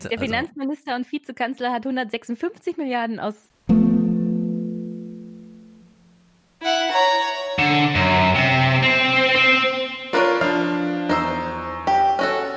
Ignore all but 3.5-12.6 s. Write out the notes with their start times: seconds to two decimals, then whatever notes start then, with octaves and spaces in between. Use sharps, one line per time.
3.69 F3 A3 B3
6.62 E4 F#5
6.91 C#5 A#5
7.59 D3
7.95 F#2
8.35 C3
8.83 C4
9.35 C4
10.13 D4 F4 A#4 B4 C#5 D5
10.41 F3 D4 F5
11.09 E2 D#4 C5 E6
11.87 G4
12.19 C#4 F#4 A4